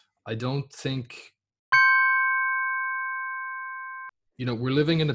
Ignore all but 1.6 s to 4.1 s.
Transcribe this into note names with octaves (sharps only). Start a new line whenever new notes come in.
C6 G6 C#7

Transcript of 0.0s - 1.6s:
i don't think